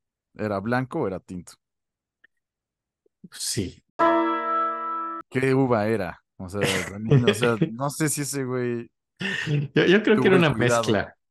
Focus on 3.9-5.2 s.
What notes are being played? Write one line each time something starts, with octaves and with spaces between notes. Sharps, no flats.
A#3 E4 D5 E5